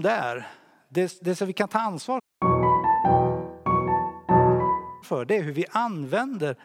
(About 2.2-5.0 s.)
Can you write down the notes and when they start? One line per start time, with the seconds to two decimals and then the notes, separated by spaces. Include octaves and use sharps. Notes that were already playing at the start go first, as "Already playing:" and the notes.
2.42 E2 B2 F#3 C#6
2.63 B5
2.84 A5
3.04 E2 B2 F#3 G5
3.66 E2 B2 F#3 C#6
3.88 A5
4.29 E2 B2 F#3 A5
4.60 B5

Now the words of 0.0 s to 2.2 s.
det är. Det, det som vi kan ta ansvar